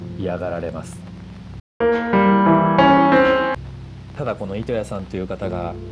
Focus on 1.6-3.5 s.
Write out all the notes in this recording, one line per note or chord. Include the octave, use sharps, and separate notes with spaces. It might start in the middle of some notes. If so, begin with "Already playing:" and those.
A#3
G3
E3
C#4
C4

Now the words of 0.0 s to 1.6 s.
嫌がられます。